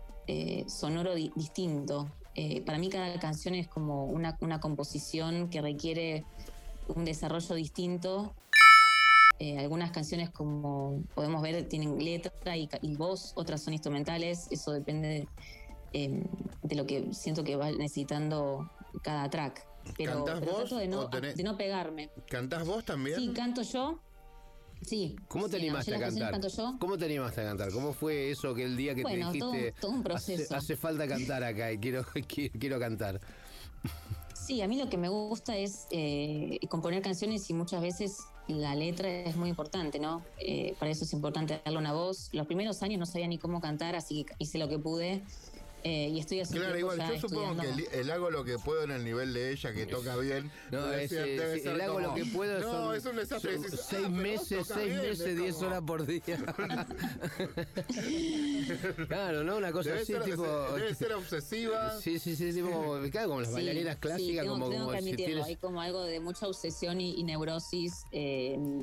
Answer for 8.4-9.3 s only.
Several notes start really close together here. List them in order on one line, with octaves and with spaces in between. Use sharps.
A6 D7 C#7 E6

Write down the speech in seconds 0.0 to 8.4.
eh, sonoro di- distinto. Eh, para mí cada canción es como una, una composición que requiere un desarrollo distinto.